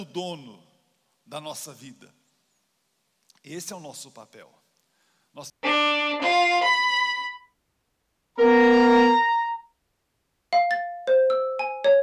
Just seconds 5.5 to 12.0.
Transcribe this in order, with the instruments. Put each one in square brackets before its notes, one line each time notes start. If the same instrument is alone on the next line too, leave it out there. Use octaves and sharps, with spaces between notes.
[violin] D4
F4
B5
[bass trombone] B3 [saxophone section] A#4 [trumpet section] A#5
[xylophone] F5
A6
C5
E6
G#5
C#5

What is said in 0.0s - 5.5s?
dono da nossa vida. Esse é o nosso papel. Nós